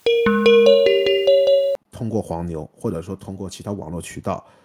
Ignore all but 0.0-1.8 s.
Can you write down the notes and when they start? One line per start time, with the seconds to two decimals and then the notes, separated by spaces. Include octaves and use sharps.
0.06 A#4
0.26 G#3
0.46 A#4
0.66 C#5
0.86 G4
1.06 G4
1.27 C#5
1.47 C#5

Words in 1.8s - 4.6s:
通过黄牛，或者说通过其他网络渠道。